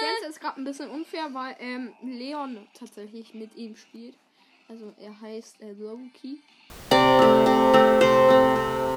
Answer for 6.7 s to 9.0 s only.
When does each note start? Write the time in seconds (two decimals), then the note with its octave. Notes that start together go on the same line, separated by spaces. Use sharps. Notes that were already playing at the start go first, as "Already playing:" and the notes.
6.91 C3 D5
7.19 A3 C4
7.46 C3
7.74 A3 C4
8.01 C3 C5
8.28 A3 C4
8.56 C3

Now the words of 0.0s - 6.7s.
fände es gerade ein bisschen unfair, weil ähm, Leon tatsächlich mit ihm spielt. Also er heißt äh, Loki.